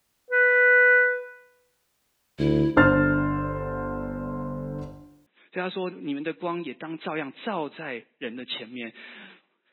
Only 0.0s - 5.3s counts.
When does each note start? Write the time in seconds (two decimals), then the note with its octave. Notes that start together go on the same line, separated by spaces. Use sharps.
0.30 B4
2.38 D2 E4
2.76 G1 D3 C5 F6 A6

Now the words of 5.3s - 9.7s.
所以他说：“你们的光也当照样照在人的前面。”